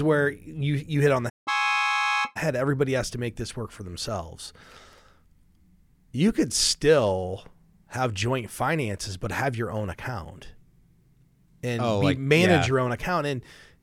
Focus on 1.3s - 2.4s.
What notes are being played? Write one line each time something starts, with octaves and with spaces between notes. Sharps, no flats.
G#5 C6 C#6 D#6 E6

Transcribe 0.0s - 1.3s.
where you you hit on the